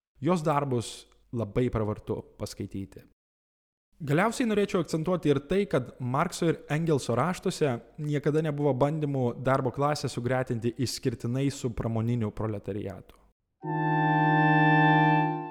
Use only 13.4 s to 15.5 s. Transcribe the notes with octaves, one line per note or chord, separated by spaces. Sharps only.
D#3 D4 F4 G5 A5